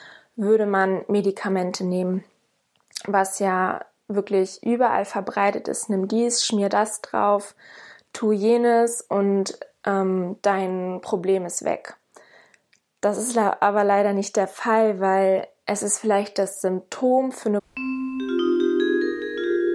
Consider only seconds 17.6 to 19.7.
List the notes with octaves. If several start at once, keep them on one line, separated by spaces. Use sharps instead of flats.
C4
G4
F4
D#4
G4
G#4
A#4
G#4
F4
G4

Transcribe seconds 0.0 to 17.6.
würde man Medikamente nehmen, was ja wirklich überall verbreitet ist. Nimm dies, schmier das drauf, tu jenes und ähm, dein Problem ist weg. Das ist aber leider nicht der Fall, weil es ist vielleicht das Symptom für eine